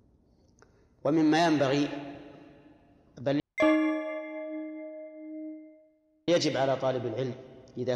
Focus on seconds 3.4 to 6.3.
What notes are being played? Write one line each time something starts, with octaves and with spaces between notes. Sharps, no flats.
D#4 D#5 C7